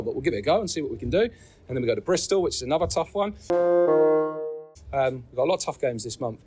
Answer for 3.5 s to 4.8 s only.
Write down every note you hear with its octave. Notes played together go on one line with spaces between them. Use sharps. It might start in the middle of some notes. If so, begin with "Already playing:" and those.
Already playing: F3
D#3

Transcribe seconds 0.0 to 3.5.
But we'll give it a go and see what we can do. And then we go to Bristol, which is another tough one.